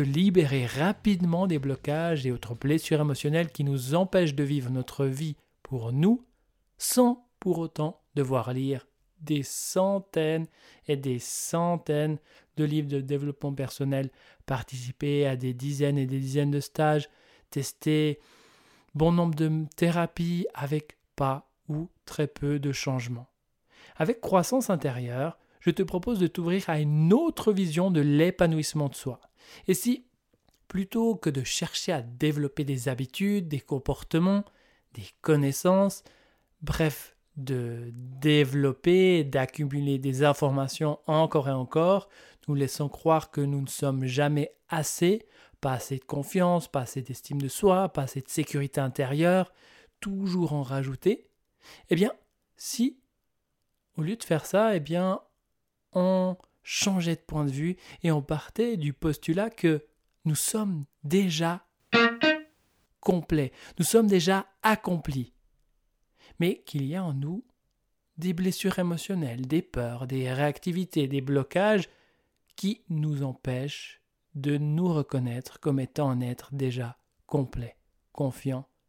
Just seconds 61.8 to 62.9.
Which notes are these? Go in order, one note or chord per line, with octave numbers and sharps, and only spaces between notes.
A#3
D#4